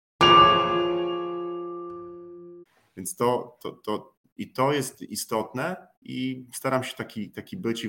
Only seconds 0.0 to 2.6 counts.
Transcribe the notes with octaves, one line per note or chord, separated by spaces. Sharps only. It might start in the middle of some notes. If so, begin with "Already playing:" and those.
F3 G#4 C#5 D6 F7